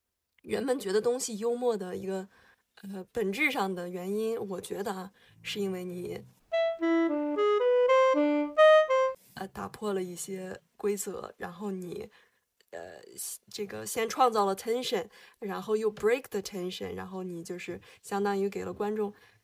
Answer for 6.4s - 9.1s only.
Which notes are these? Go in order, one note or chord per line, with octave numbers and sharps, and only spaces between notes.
E5
E4
D4
G#4
B4
C5
D4
D#5
C5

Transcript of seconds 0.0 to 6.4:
人们觉得东西幽默的一个呃本质上的原因，我觉得啊，是因为你